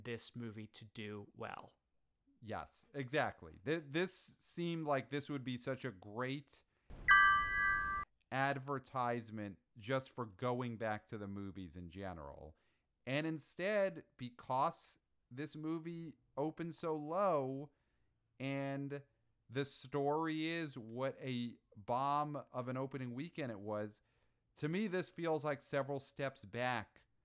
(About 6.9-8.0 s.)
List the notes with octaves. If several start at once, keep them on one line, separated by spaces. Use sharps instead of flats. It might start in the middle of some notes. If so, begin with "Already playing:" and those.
D6 G6 G#6 B6